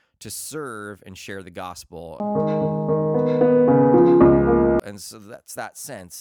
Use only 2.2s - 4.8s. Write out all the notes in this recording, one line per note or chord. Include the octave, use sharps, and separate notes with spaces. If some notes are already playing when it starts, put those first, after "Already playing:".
Already playing: G#3
D#3
D#3
D#3
B3
B3
C#3
F3
C#2
A#3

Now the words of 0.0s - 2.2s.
to serve and share the gospel.